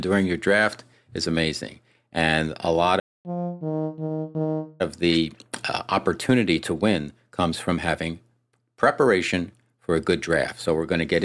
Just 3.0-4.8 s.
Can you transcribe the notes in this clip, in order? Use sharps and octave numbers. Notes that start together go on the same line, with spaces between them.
F3
D#3
D#3
D#3